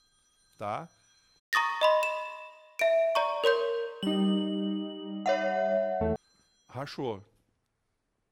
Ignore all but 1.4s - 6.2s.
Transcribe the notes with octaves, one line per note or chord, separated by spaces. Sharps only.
A#5 C#6 D#6 A6 A#6
D#5 B5 C6
E7
E5 D7
D5 A#5 C#6
A#4 C#5 C6 G6
G3 D#4 F#7
C#5 E5 F#5
E2 A3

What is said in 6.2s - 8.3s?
Rachou.